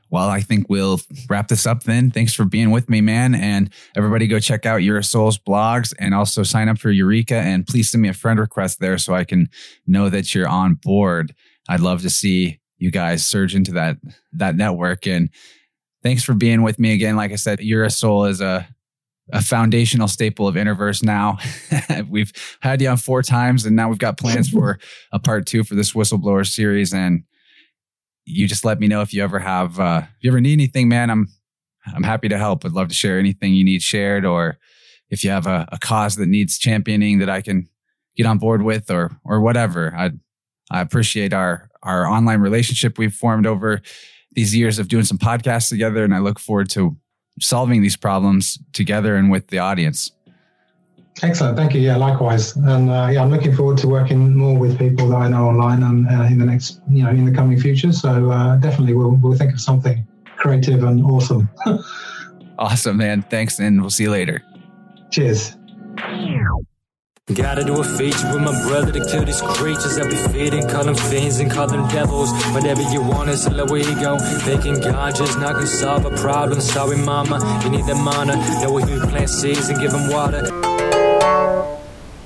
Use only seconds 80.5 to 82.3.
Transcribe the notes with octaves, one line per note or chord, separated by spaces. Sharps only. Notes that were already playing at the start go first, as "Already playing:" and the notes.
Already playing: F3
A4
D3
G#4
F#3 A4